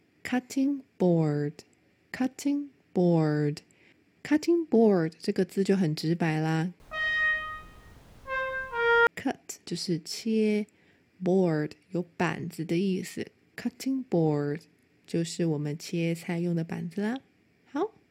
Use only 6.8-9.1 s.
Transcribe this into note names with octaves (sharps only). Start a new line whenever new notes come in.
D#5
C5
A#4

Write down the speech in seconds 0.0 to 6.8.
cutting board，cutting board，cutting board 这个字就很直白啦。